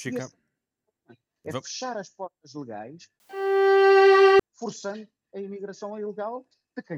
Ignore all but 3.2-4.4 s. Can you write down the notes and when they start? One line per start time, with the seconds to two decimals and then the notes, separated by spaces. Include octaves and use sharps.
3.36 G4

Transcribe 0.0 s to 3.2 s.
ficar. É fechar as portas legais,